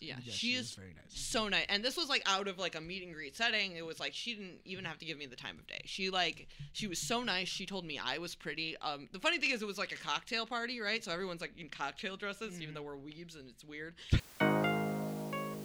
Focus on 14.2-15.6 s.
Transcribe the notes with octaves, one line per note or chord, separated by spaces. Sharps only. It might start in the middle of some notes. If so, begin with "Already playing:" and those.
G#1 G#2 D#3 G#3 D#4 F#5
F5
C#5